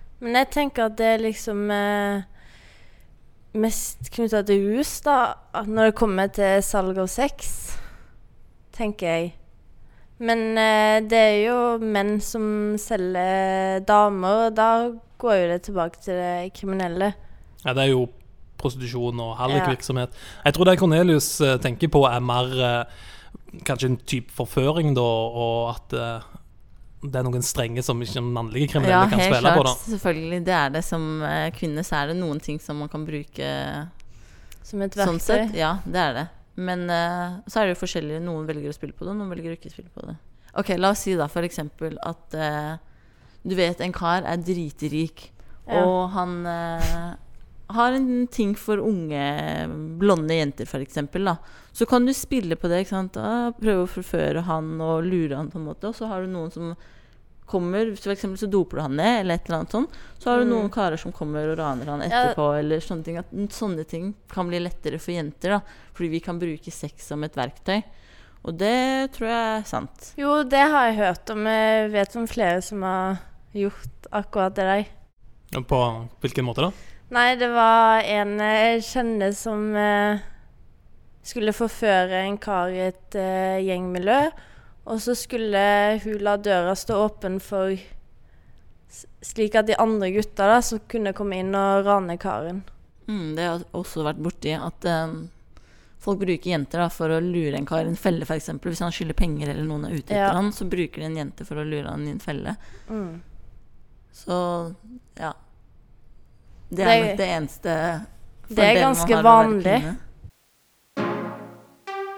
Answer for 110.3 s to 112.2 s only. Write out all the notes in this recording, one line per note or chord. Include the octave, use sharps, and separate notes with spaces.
A#2 F3 G#3 C#4
G4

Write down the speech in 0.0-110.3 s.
Men jeg tenker at det er liksom eh, mest knytta til rus, da. at Når det kommer til salg av sex, tenker jeg. Men eh, det er jo menn som selger damer, og da går jo det tilbake til det kriminelle. Ja, det er jo prostitusjon og hallikvirksomhet. Jeg tror det Cornelius eh, tenker på, er mer eh, kanskje en type forføring, da, og at eh, det er noen strenge som ikke mannlige kriminelle Ja, kan spille klart. på. da. Selvfølgelig. Det er det som eh, kvinne, så er det noen ting som man kan bruke Som et sånn verktøy. sett. Ja, det er det. Men uh, så er det jo forskjellig. Noen velger å spille på det, noen velger å ikke spille på det. Ok, la oss si da eksempel at uh, du vet en kar er driterik, Ja. og han eh, har en ting for unge blonde jenter, da. Så kan du spille på det, ikke sant. Ah, prøve å forføre han og lure han på en måte. Og så har du noen som kommer, eksempel så doper du han ned, eller et eller annet sånt. Så har du Mm. noen karer som kommer og raner han Ja. etterpå, eller sånne ting. At sånne ting kan bli lettere for jenter, da. Fordi vi kan bruke sex som et verktøy. Og det tror jeg er sant. Jo, det har jeg hørt om. Jeg vet om flere som har gjort akkurat det der. På hvilken måte da? Nei, det var en jeg kjenner som eh, skulle forføre en kar i et eh, gjengmiljø. Og så skulle hun la døra stå åpen for Slik at de andre gutta da, som kunne komme inn og rane karen. Mm, det har også vært borti. At eh, folk bruker jenter da, for å lure en kar i en felle, f.eks. Hvis han skylder penger eller noen er ute etter Ja. han, så bruker de en jente for å lure han i en felle. Mm. Så ja. Det er nok det eneste Det er ganske vanlig.